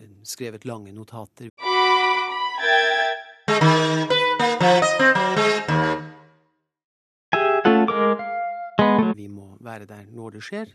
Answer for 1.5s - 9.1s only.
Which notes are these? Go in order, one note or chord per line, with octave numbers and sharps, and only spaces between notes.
F#4 B5 D6
B5
A#4 E5 G5 G#6 A6
G#3
D#3
B4
A#3
F3
D#5
C4
F#3
G#3
D#2
G4 G#4 E5 G#5
A3 C#4 F4 A4 F#5
G#3 A#4 D6
F5
G#3 B3
F#3 A3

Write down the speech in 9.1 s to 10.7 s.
Vi må være der når det skjer.